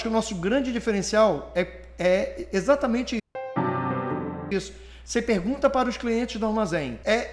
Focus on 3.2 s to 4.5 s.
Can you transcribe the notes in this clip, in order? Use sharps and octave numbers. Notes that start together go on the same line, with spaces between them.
C5 G5
G2 C3 F#3 A5
G3 B3 C5
F2 D3